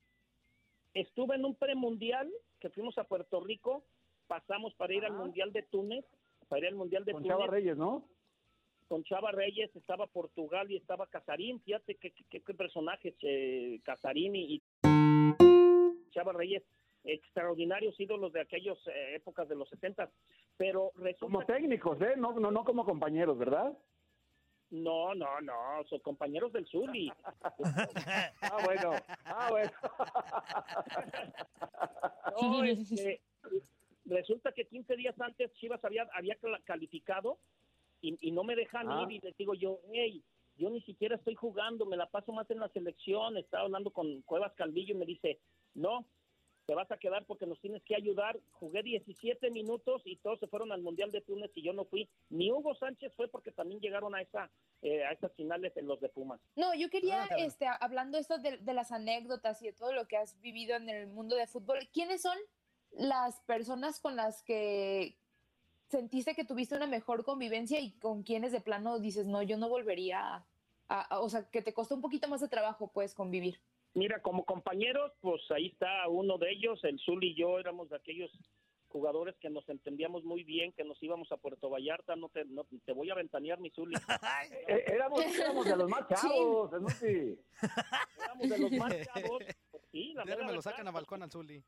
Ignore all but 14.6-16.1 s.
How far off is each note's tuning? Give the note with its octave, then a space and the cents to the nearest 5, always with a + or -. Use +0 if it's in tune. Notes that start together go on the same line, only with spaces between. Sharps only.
D3 +45
F4 +20